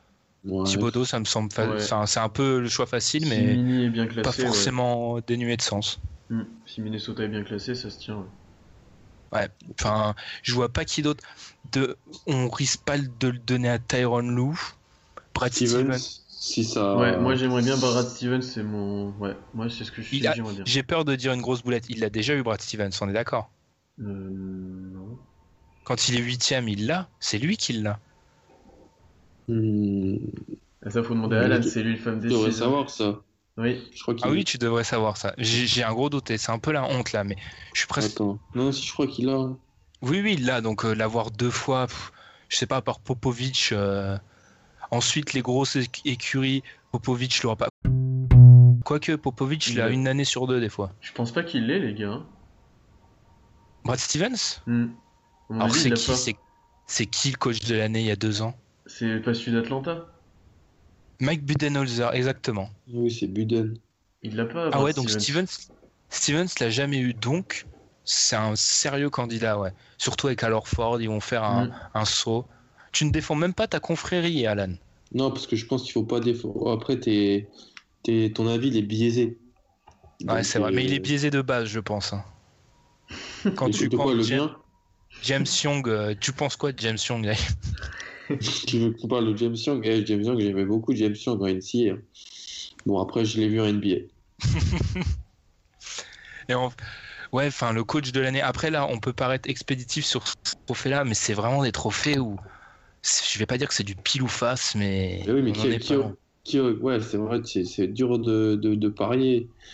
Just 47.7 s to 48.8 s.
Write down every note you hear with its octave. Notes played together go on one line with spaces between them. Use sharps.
C3
B2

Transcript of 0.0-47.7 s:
bon. Ouais. Thibodeau ça me semble fa- Ouais. enfin, c'est un peu le choix facile mais Mini est bien classé, pas ouais. forcément dénué de sens. Mm. Si Minnesota est bien classé, ça se tient. ouais. Ouais, enfin, je vois pas qui d'autre. De, on risque pas de le donner à Tyron Lou. Brad Stevens, si ça. Ouais, moi j'aimerais bien Brad Stevens, c'est mon. Ouais, moi c'est ce que je suis Il a-. J'ai peur de dire une grosse boulette. Il l'a déjà eu, Brad Stevens, on est d'accord. Euh, non. Quand il est huitième, il l'a. C'est lui qui l'a. Ah, ça faut demander à Alan, tu- c'est lui le fan tu des devrais six. savoir ça. Oui. Je crois qu'il. Ah oui, tu devrais savoir ça. J'ai un gros doute et c'est un peu la honte là, mais je suis presque. Attends. Non, si je crois qu'il a. Oui, oui, il l'a. Donc euh, l'avoir deux fois, pff, je sais pas, à part Popovic. euh, Ensuite, les grosses éc- écuries, Popovic l'aura pas.